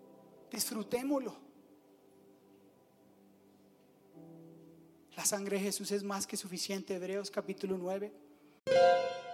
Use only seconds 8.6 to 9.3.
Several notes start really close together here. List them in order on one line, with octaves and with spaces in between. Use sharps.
C5 B4 F5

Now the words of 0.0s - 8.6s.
disfrutémoslo. La sangre de Jesús es más que suficiente. Hebreos capítulo 9,